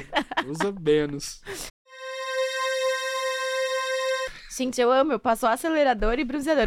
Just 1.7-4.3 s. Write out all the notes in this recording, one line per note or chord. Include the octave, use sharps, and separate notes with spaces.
C5 A#6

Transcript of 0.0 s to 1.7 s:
Usa menos.